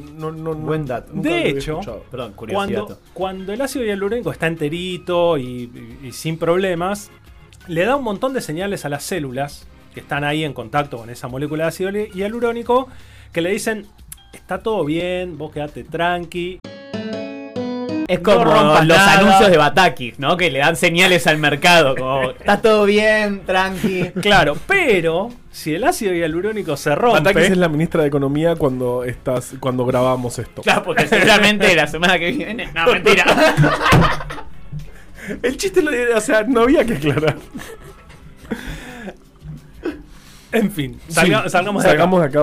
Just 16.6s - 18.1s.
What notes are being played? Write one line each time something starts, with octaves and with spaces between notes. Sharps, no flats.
C#4
A3
C#4
B3
D#4